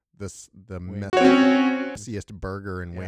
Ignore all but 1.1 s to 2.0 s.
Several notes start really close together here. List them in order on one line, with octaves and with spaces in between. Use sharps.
F#4 C#5 C4 C#4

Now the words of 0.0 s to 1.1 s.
this the Wings.